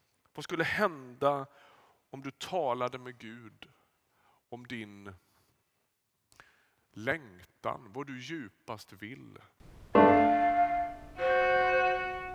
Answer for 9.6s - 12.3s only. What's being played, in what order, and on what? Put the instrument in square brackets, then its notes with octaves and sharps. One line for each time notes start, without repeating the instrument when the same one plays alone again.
[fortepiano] A3 D4 [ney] F5
[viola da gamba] F#4 [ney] C5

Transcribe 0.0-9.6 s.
Vad skulle hända om du talade med Gud om din längtan, vad du djupast vill